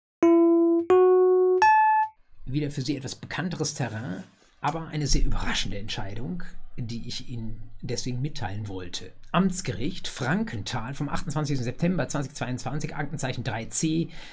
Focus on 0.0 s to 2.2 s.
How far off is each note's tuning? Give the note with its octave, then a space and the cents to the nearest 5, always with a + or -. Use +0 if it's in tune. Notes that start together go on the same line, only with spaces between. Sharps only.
E4 +35
F#4 -10
A5 -25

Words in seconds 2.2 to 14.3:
wieder für Sie etwas bekannteres Terrain, aber eine sehr überraschende Entscheidung, die ich Ihnen deswegen mitteilen wollte. Amtsgericht Frankenthal vom 28. September 2022, Aktenzeichen 3c,